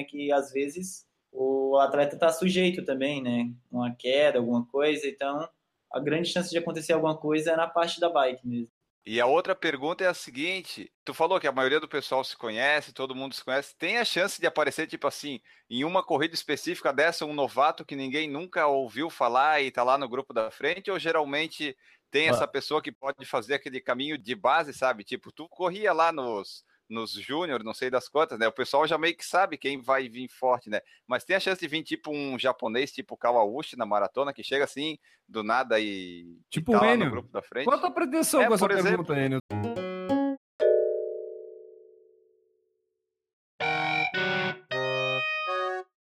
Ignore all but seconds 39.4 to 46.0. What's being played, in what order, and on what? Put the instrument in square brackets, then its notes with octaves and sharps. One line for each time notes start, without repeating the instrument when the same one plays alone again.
[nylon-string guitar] G#2
A#3
F#3
C#4
[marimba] F#4 G#4 A4 B4 D5 D#5
[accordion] D#3 A#4 [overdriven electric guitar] F#5 G5
[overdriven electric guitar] D#3 F#4 [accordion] F#3 G3
[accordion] C3 [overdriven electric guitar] D#5
[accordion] F#4 C#5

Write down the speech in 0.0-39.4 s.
Que às vezes o atleta está sujeito também, né? Uma queda, alguma coisa, então a grande chance de acontecer alguma coisa é na parte da bike mesmo. E a outra pergunta é a seguinte: tu falou que a maioria do pessoal se conhece, todo mundo se conhece. Tem a chance de aparecer, tipo assim, em uma corrida específica dessa, um novato que ninguém nunca ouviu falar e tá lá no grupo da frente? Ou geralmente tem essa pessoa que pode fazer aquele caminho de base, sabe? Tipo, tu corria lá nos, nos júnior, não sei das quantas, né? O pessoal já meio que sabe quem vai vir forte, né? Mas tem a chance de vir tipo um japonês, tipo Kawauchi na maratona, que chega assim, do nada e. Tipo e tá Enio. no grupo da frente. Qual a tua pretensão É, com essa exemplo- pergunta, Enio?